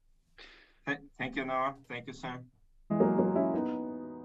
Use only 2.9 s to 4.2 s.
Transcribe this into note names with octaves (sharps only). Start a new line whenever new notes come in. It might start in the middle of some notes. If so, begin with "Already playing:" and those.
Already playing: E3 G#3
F#3 A#3
F#3 A#3
C#4 E4
B3 D#4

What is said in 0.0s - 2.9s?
Thank you, Noah. Thank you, Sam.